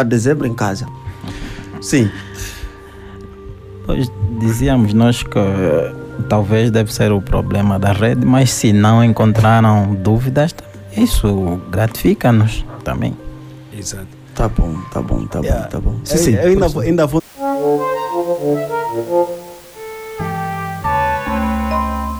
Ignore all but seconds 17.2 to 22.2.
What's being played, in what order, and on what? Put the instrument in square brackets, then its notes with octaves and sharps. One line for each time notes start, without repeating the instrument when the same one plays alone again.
[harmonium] C#4
D3
C5
A#5
F3
F3
D3
E5
A#4
A#2
F3
[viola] A4
[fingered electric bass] G2 E3 G#3 [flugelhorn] G4
[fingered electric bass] D#2 C#3 G#3 [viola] B4 C#5 [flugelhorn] A5 [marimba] D6
[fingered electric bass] C#2 C#4 [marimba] A3 [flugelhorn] C4
[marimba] D#5 B5 C6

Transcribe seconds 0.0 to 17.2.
dezembro em casa. Sim. Pois dizíamos nós que eh, talvez deve ser o problema da rede, mas se não encontraram dúvidas, isso gratifica-nos também. Exato. Tá bom, tá bom, tá bom, tá bom. Sim, Eu- sim. eu ainda, vou- ainda vou